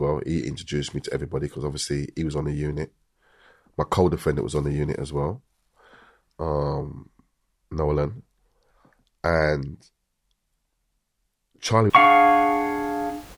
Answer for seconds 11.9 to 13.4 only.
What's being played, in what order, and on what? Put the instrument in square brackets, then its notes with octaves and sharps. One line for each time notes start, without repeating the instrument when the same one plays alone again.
[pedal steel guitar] D4 G#4 F5 F#5 C#6